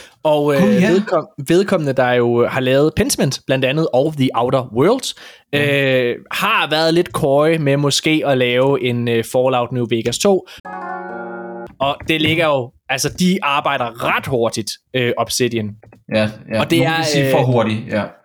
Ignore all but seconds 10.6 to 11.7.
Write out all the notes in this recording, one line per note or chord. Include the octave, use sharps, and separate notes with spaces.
F#3 G#4
F#4
F4
F#4
A#2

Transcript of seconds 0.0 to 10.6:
Og øh, Gud, ja. vedkom, vedkommende, der jo har lavet Pentiment, blandt andet, og The Outer Worlds, mm. øh, har været lidt køje med måske at lave en øh, Fallout New Vegas 2,